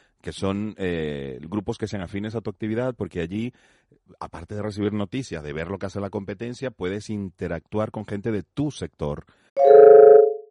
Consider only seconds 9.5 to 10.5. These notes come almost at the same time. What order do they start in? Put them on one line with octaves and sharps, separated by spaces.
C#5 F5 C5 G#4 A4